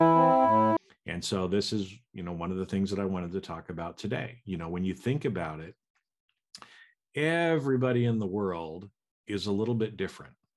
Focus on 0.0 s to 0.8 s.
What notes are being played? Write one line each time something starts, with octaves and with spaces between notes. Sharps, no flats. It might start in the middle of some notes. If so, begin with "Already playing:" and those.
Already playing: E3 E4
C4
A2